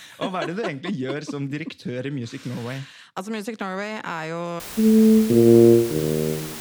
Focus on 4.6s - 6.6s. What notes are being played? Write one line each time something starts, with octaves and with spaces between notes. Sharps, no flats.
A3
A#2
D#2